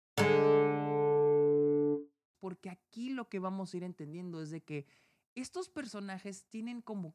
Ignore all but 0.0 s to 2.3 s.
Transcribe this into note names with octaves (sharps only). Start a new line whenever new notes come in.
D3 G#3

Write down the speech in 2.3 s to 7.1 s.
porque aquí lo que vamos a ir entendiendo es de que estos personajes tienen como